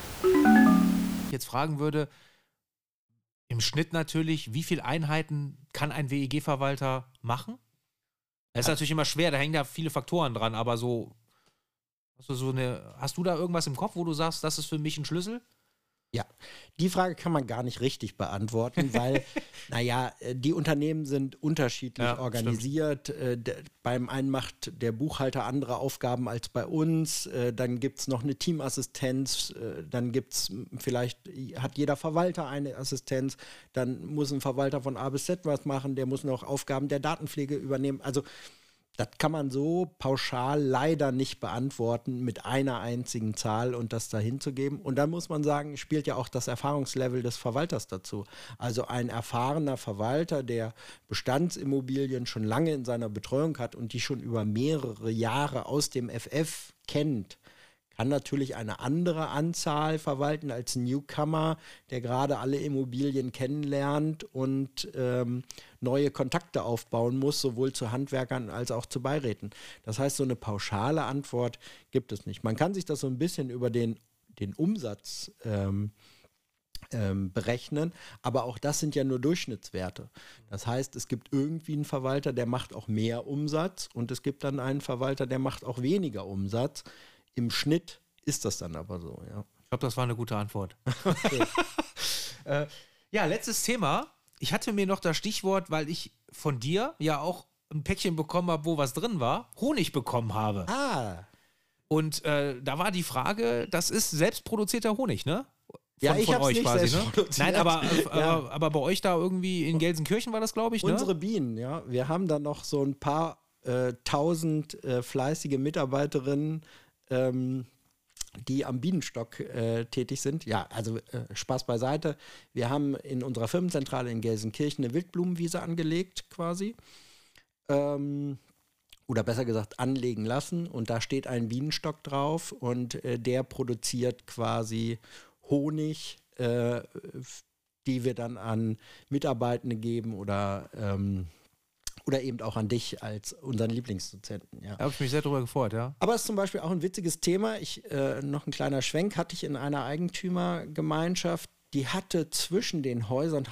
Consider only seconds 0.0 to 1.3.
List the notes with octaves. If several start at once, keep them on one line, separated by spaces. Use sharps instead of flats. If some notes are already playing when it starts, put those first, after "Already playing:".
F#4
D4
A3
C4
F#3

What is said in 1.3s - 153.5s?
jetzt fragen würde, im Schnitt natürlich, wie viele Einheiten kann ein WEG-Verwalter machen? Das ist natürlich immer schwer, da hängen ja viele Faktoren dran, aber so, hast du so eine, hast du da irgendwas im Kopf, wo du sagst, das ist für mich ein Schlüssel? Ja, die Frage kann man gar nicht richtig beantworten, weil, naja, äh, die Unternehmen sind unterschiedlich ja, organisiert. Äh, beim einen macht der Buchhalter andere Aufgaben als bei uns. Äh, dann gibt es noch eine Teamassistenz. Dann gibt es vielleicht, hat jeder Verwalter eine Assistenz. Dann muss ein Verwalter von A bis Z was machen. Der muss noch Aufgaben der Datenpflege übernehmen. Also, das kann man so pauschal leider nicht beantworten mit einer einzigen Zahl und das dahin zu geben. Und dann muss man sagen, spielt ja auch das Erfahrungslevel des Verwalters dazu. Also ein erfahrener Verwalter, der Bestandsimmobilien schon lange in seiner Betreuung hat und die schon über mehrere Jahre aus dem FF kennt, kann natürlich eine andere Anzahl verwalten als Newcomer, der gerade alle Immobilien kennenlernt und ähm, neue Kontakte aufbauen muss, sowohl zu Handwerkern als auch zu Beiräten. Das heißt, so eine pauschale Antwort gibt es nicht. Man kann sich das so ein bisschen über den, den Umsatz ähm, ähm, berechnen, aber auch das sind ja nur Durchschnittswerte. Das heißt, es gibt irgendwie einen Verwalter, der macht auch mehr Umsatz und es gibt dann einen Verwalter, der macht auch weniger Umsatz. Im Schnitt ist das dann aber so, ja. Ich glaube, das war eine gute Antwort. äh, ja, letztes Thema. Ich hatte mir noch das Stichwort, weil ich von dir ja auch ein Päckchen bekommen habe, wo was drin war, Honig bekommen habe. Ah. Und äh, da war die Frage, das ist selbstproduzierter Honig, ne? Von, ja, ich von euch nicht quasi, ne? Nein, aber, äh, ja. aber, aber, bei euch da irgendwie in Gelsenkirchen war das, glaube ich, ne? Unsere Bienen, ja. Wir haben da noch so ein paar äh, tausend äh, fleißige Mitarbeiterinnen, ähm, die am Bienenstock äh, tätig sind. Ja, also äh, Spaß beiseite. Wir haben in unserer Firmenzentrale in Gelsenkirchen eine Wildblumenwiese angelegt quasi. Ähm, oder besser gesagt anlegen lassen und da steht ein Bienenstock drauf und äh, der produziert quasi Honig, äh, die wir dann an Mitarbeitende geben oder ähm, oder eben auch an dich als unseren Lieblingsdozenten. Ja. Da habe ich mich sehr darüber gefreut, ja. Aber es ist zum Beispiel auch ein witziges Thema. Ich, äh, noch ein kleiner Schwenk hatte ich in einer Eigentümergemeinschaft, die hatte zwischen den Häusern